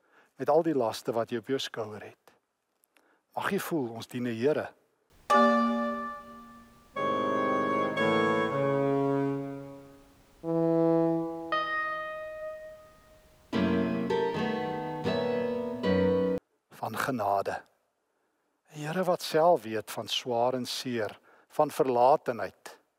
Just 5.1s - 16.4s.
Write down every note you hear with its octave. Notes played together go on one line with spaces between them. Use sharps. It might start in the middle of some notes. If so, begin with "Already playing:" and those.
A#3 G4 D5 G#5
A2 C3 D#3 G#3 C4 C#5
A2 D3 E3 A3 A#3 C#5
C#3
E3
D#5
F#2 C3 A3 A#3 C#4 E4
G4 A4 A#4
D#3 A3 B3
A#2 B3 F#4 C#5 E5
F#2 C#4 D#4 B4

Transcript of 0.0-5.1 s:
met al die laste wat jy op jou skouer het. Mag jy voel ons dien 'n Here